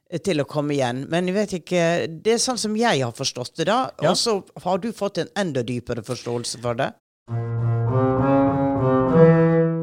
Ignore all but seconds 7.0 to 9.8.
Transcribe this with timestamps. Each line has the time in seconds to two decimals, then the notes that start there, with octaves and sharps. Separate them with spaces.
7.28 A#2
7.60 A#2
7.90 C3
8.20 C#3
8.49 C#3
8.79 C3
9.10 E3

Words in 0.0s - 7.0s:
til å komme igjen. Men jeg vet ikke, det er sånn som jeg har forstått det, da. Ja. Og så har du fått en enda dypere forståelse for det.